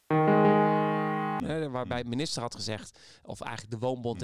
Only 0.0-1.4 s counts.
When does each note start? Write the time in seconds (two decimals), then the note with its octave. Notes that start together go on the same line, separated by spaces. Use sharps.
0.10 D#3
0.27 G#3
0.45 G#3